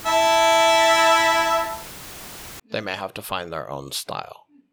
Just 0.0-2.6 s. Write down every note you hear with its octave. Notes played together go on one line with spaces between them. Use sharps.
E4 E5 A5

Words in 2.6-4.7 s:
They may have to find their own style.